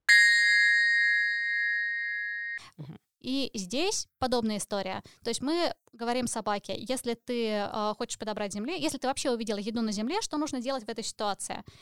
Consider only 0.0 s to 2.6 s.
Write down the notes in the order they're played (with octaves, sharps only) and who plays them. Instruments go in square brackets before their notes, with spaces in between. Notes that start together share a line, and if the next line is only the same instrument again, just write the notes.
[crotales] G#6 A#6 C7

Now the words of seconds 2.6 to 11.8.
Угу. И здесь подобная история. То есть мы говорим собаке, если ты э, хочешь подобрать земле, если ты вообще увидела еду на земле, что нужно делать в этой ситуации?